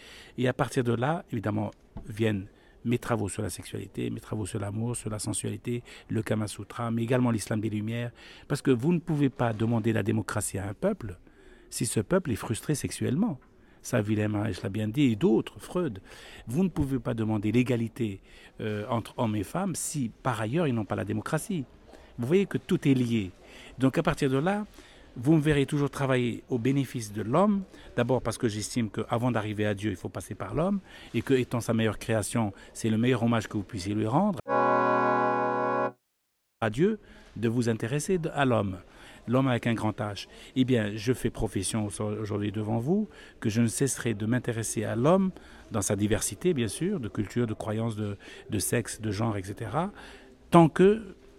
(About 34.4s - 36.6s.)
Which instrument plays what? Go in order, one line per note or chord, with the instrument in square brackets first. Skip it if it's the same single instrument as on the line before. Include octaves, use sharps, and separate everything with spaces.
[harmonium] B2 G#3 C#4 B4 C#5